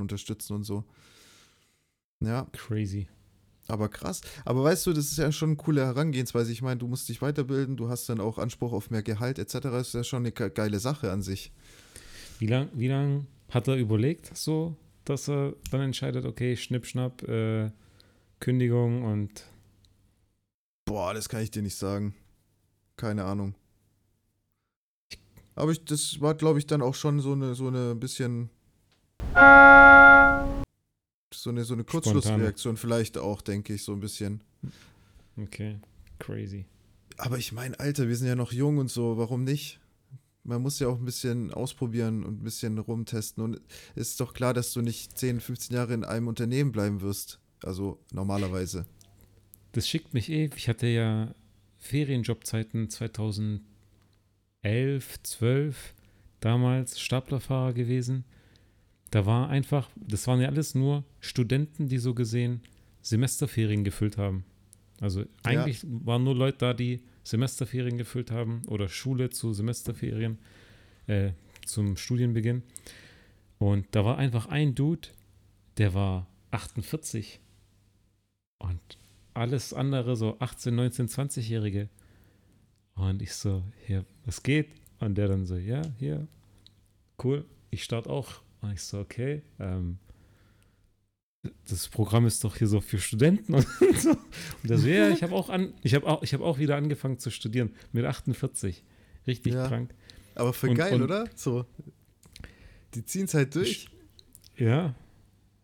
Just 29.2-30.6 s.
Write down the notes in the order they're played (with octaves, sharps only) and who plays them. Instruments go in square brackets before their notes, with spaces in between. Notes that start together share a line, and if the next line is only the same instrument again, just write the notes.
[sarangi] C#4 [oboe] F5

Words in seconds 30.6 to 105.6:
So eine, so eine Kurzschlussreaktion, vielleicht auch, denke ich, so ein bisschen. Okay, crazy. Aber ich meine, Alter, wir sind ja noch jung und so, warum nicht? Man muss ja auch ein bisschen ausprobieren und ein bisschen rumtesten. Und es ist doch klar, dass du nicht 10, 15 Jahre in einem Unternehmen bleiben wirst. Also normalerweise. Das schickt mich eh. Ich hatte ja Ferienjobzeiten 2011, 12, damals Staplerfahrer gewesen. Da war einfach, das waren ja alles nur Studenten, die so gesehen Semesterferien gefüllt haben. Also eigentlich ja. waren nur Leute da, die Semesterferien gefüllt haben oder Schule zu Semesterferien, äh, zum Studienbeginn. Und da war einfach ein Dude, der war 48 und alles andere so 18, 19, 20-Jährige. Und ich so, hier, was geht? Und der dann so, ja, hier, cool, ich starte auch. Und ich so, okay, ähm, das Programm ist doch hier so für Studenten und so. Und der so, ja, ich habe auch an, ich habe auch, ich habe auch wieder angefangen zu studieren mit 48. Richtig ja. krank. Aber für und, geil, und, oder? So. Die ziehen es halt durch. Ja.